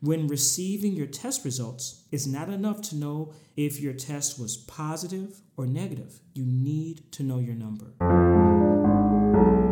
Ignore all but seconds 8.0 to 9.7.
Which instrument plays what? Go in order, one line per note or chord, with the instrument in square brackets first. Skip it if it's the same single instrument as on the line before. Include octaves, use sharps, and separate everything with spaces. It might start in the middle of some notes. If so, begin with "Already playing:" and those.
Already playing: [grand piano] F2
F3
G#2
D4
G#1
G#3
B1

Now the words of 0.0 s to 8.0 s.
When receiving your test results, it's not enough to know if your test was positive or negative. You need to know your number.